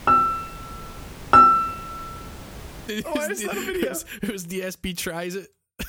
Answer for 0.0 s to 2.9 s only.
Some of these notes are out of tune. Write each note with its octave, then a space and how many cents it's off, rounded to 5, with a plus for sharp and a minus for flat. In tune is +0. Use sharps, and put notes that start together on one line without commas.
E6 +20
E6 +20